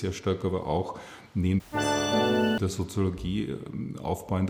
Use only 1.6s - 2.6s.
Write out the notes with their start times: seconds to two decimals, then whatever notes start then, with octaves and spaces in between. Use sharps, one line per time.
1.74 D2 G#2 D4 A5 F#6
2.12 B2 A3 B3 D5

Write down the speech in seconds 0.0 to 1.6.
sehr stark aber auch neben